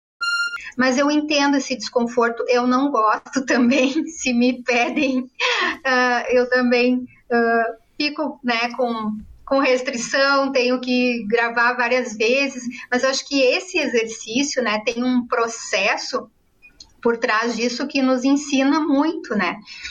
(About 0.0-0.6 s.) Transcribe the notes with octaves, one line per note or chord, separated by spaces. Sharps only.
F6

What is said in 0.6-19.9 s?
Mas eu entendo esse desconforto, eu não gosto também, se me pedem, uh, eu também uh, fico né, com com restrição, tenho que gravar várias vezes, mas eu acho que esse exercício, né, tem um processo por trás disso que nos ensina muito, né?